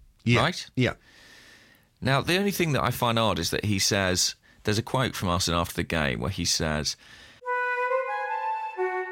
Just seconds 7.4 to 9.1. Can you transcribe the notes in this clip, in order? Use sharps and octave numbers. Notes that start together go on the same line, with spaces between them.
B4
C5
G#5
A5
F#4